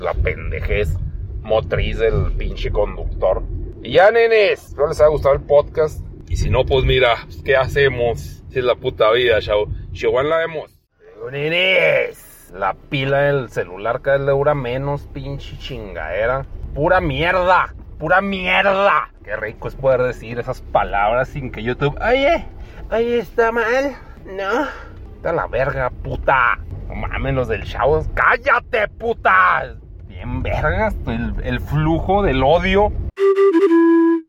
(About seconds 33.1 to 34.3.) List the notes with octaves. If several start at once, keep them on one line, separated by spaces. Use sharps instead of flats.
G4
G4
E4
G4
E4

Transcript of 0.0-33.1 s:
la pendejez motriz del pinche conductor. Y ya, nenes, espero les haya gustado el podcast. Y si no, pues mira, ¿qué hacemos? Si es la puta vida, chavo. Chihuahua la vemos. Nenes, la pila del celular cada vez le dura menos, pinche chingadera. Pura mierda, pura mierda. Qué rico es poder decir esas palabras sin que YouTube. Oye, oye, está mal. No. La verga, puta. No mames, los del chavo. ¡Cállate, puta! Bien vergas, el, el flujo del odio.